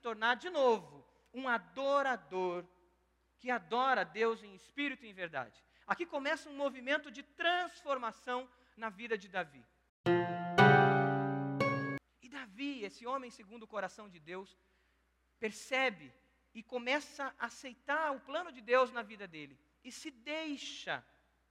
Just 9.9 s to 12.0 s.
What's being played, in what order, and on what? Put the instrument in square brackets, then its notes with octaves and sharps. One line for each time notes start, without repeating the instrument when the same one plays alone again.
[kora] F3
C#3 G3 G4 F#5
C#5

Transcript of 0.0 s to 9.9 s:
tornar de novo um adorador que adora Deus em espírito e em verdade. Aqui começa um movimento de transformação na vida de Davi.